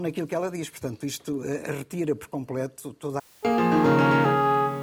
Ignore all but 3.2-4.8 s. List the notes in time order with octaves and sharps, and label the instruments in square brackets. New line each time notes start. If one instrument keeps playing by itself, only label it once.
[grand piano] A#3 [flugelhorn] G#4
[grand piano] F3
D#3
[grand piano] C#3 [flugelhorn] A#4
[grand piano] C#4
C#4
[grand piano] C#4 [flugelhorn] G#4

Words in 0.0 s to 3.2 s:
naquilo que ela diz. Portanto, isto eh, retira por completo toda